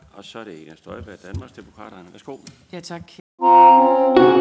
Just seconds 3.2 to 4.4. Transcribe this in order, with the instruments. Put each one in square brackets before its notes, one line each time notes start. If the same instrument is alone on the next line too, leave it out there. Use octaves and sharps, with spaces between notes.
[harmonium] C4 F4 [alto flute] A#5
[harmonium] C4 [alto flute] C#4
[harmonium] C#3 [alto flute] C#4 [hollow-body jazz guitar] F#4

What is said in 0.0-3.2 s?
Og så er det Inger Støjberg, Danmarksdemokraterne. Værsgo. Ja, tak.